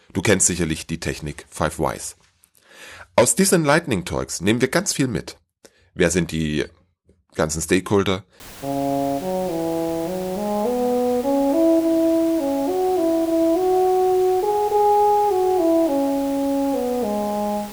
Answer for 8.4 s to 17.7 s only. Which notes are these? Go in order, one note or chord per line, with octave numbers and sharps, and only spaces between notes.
C#3
F#3
E3
F#3
G#3
B3
C#4
E4
E4
C#4
F#4
E4
E4
F#4
G#4
G#4
F#4
E4
C#4
B3
G#3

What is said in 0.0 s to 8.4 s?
Du kennst sicherlich die Technik Five Whys. Aus diesen Lightning Talks nehmen wir ganz viel mit. Wer sind die ganzen Stakeholder?